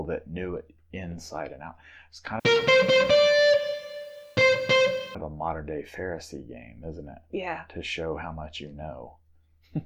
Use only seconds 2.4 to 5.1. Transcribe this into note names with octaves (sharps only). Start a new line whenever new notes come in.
A#4
C5
C5
D5
C5
C5